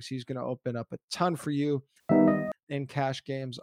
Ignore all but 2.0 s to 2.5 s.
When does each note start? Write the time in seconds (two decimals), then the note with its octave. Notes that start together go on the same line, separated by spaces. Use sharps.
2.09 D#3 G3 B3 D#4 E5
2.28 D#5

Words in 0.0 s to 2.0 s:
He's going to open up a ton for you